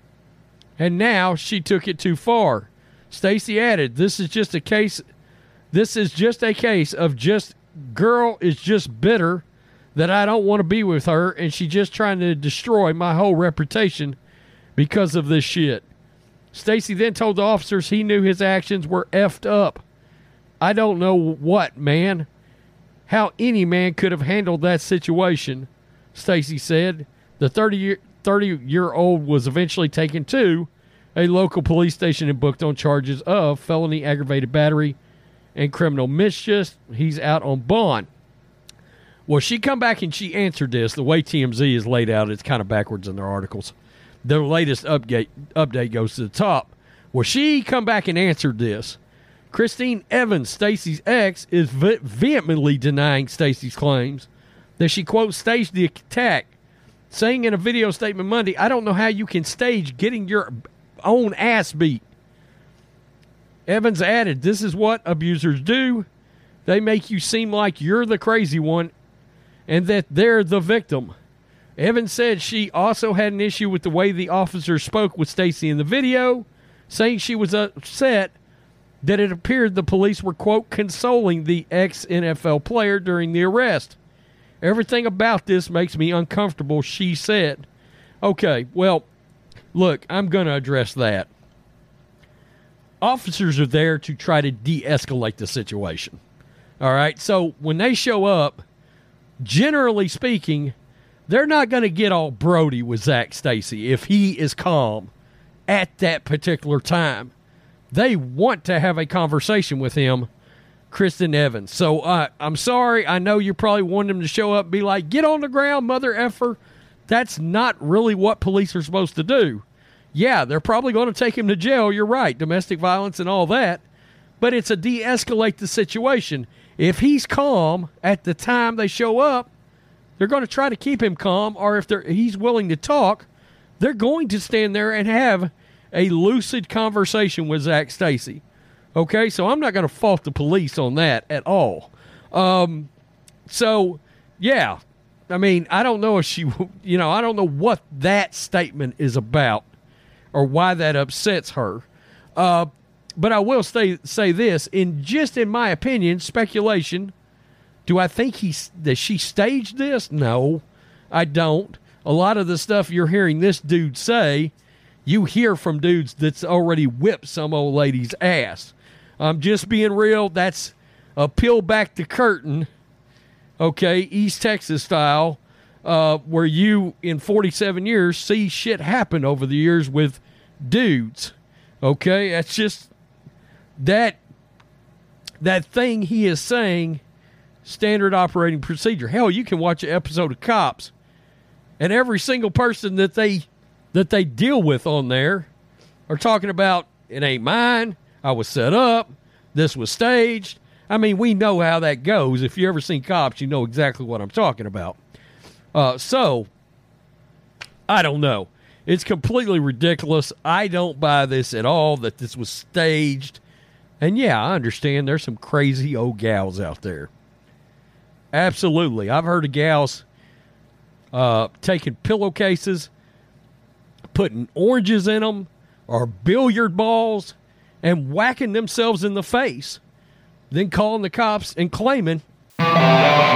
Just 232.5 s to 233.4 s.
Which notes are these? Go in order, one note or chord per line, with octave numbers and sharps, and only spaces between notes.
E3
G4 E5
A4 D5
B2 C6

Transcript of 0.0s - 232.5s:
And now she took it too far. Stacy added, "This is just a case. This is just a case of just girl is just bitter that I don't want to be with her, and she's just trying to destroy my whole reputation because of this shit." Stacy then told the officers he knew his actions were effed up. I don't know what, man. How any man could have handled that situation, Stacy said. The 30 year, 30 year old was eventually taken to a local police station and booked on charges of felony aggravated battery and criminal mischief. He's out on bond. Well, she come back and she answered this. The way TMZ is laid out, it's kind of backwards in their articles. Their latest update update goes to the top. Well, she come back and answered this. Christine Evans, Stacy's ex, is ve- vehemently denying Stacy's claims that she quote staged the attack, saying in a video statement Monday, "I don't know how you can stage getting your own ass beat." Evans added, "This is what abusers do. They make you seem like you're the crazy one and that they're the victim." Evans said she also had an issue with the way the officer spoke with Stacy in the video, saying she was upset that it appeared the police were, quote, consoling the ex NFL player during the arrest. Everything about this makes me uncomfortable, she said. Okay, well, look, I'm going to address that. Officers are there to try to de escalate the situation. All right, so when they show up, generally speaking, they're not going to get all Brody with Zac Stacy if he is calm at that particular time. They want to have a conversation with him, Kristen Evans. So uh, I'm sorry. I know you probably want him to show up be like, get on the ground, mother effer. That's not really what police are supposed to do. Yeah, they're probably going to take him to jail. You're right. Domestic violence and all that. But it's a de escalate the situation. If he's calm at the time they show up, they're going to try to keep him calm, or if he's willing to talk, they're going to stand there and have a lucid conversation with Zac Stacy. Okay, so I'm not going to fault the police on that at all. Um, so, yeah, I mean, I don't know if she, you know, I don't know what that statement is about or why that upsets her. Uh, but I will say say this in just in my opinion, speculation. Do I think he that she staged this? No, I don't. A lot of the stuff you're hearing this dude say you hear from dudes that's already whipped some old lady's ass. I'm just being real. That's a peel back the curtain, okay, East Texas style, uh, where you in 47 years see shit happen over the years with dudes. Okay, that's just that that thing he is saying. Standard operating procedure. Hell, you can watch an episode of Cops, and every single person that they that they deal with on there are talking about it ain't mine. I was set up. This was staged. I mean, we know how that goes. If you ever seen cops, you know exactly what I'm talking about. Uh, so, I don't know. It's completely ridiculous. I don't buy this at all that this was staged. And yeah, I understand there's some crazy old gals out there. Absolutely. I've heard of gals uh, taking pillowcases putting oranges in them or billiard balls and whacking themselves in the face, then calling the cops and claiming